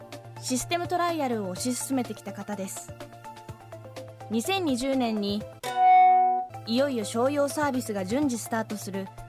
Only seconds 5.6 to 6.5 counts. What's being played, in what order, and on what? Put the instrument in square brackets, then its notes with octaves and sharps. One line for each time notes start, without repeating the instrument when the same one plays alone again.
[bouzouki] B3 F#4 F#5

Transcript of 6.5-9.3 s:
いよいよ商用サービスが順次スタートする